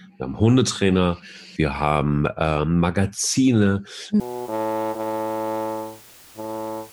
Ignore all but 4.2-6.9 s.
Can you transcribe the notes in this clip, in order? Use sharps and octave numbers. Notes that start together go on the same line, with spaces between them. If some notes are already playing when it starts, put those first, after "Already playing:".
Already playing: B2
A2
A2
A2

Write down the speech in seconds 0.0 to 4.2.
Wir haben Hundetrainer, wir haben ähm, Magazine, mhm.